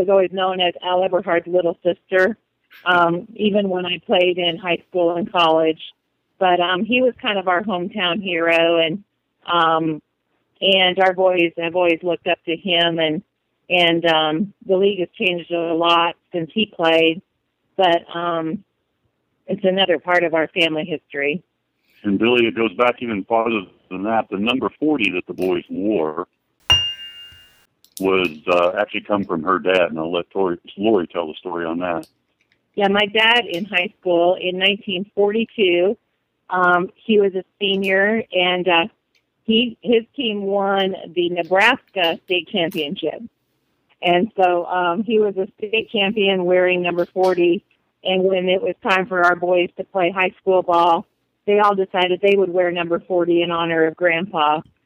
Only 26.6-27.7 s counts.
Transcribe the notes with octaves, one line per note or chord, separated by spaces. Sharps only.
F7